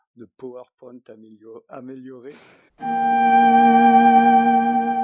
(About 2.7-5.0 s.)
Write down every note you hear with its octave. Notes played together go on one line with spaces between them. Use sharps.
A#3 G5